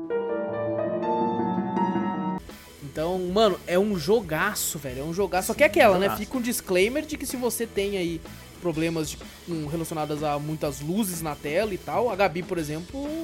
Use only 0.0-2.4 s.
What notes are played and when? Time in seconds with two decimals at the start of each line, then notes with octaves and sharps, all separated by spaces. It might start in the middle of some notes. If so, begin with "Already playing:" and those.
Already playing: E3
0.10 G3 A#4
0.29 A3 D5
0.48 A2
0.53 D5
0.66 A2
0.78 D#5
0.84 F3
1.03 A#3 A5
1.21 F#3
1.39 F#3
1.57 F#3
1.76 F#3 A#5
1.95 F#3
2.14 D#3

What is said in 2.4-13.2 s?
Então, mano, é um jogaço, velho. É um jogaço. Só que é aquela, né? Fica um disclaimer de que se você tem aí problemas de- com- relacionados a muitas luzes na tela e tal, a Gabi, por exemplo,